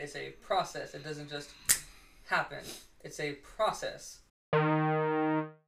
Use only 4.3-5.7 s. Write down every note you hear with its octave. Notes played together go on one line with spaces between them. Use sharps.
D#3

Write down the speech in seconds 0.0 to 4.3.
It's a process. It doesn't just happen. It's a process.